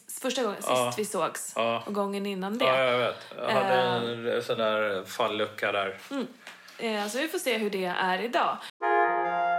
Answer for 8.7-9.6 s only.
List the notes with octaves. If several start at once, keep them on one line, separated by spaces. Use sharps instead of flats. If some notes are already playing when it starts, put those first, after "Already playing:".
F4 G#4 A#4
F3
F5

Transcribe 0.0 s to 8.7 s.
första gången, Ja. sist vi sågs. Ja. Och gången innan det. Ja, jag vet. Jag hade en sån där fallucka där. Eh, Så vi får se hur det är idag.